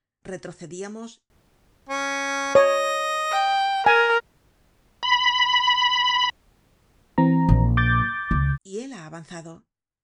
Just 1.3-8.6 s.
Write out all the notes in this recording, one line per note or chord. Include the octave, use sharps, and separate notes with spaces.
C#4
C#5 D#5
G5
A#4 G#5
B5
E3 C4 A#5
A#1
D6 G6 A6
C#2